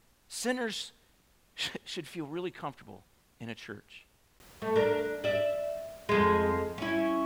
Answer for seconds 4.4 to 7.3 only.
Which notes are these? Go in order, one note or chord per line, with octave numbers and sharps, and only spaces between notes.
A3
D4 A#4
D5 E5
F2 G#3
C#4 E4